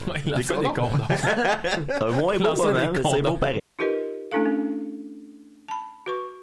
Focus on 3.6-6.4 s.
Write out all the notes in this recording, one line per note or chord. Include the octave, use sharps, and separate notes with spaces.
D#4 F4 G4 A#4 B4 D#5
A3 C#4 D4 E4 A4 F5
C#4
A5 B5
F#4 B4 C#6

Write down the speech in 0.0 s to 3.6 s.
Ouais, il lançait des condoms? c'est un moins beau moment, c'est beau pareil.